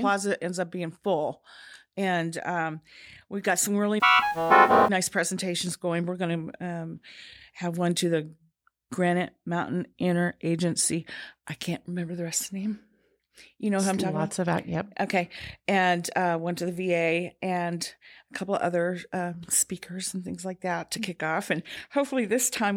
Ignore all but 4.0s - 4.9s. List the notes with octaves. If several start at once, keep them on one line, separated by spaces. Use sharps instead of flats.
F#5 B5 C#6 D6 E6 F6
G#5
E3
G3 G#3 C4 F4 F#4 A4
F#2 A#2 G#3 A3 B3 C4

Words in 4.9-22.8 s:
nice presentations going. We're going to um, have one to the Granite Mountain Interagency. I can't remember the rest of the name. You know who I'm talking about? Lots of that. Yep. Okay. And uh, went to the VA and a couple of other um, speakers and things like that to kick off. And hopefully this time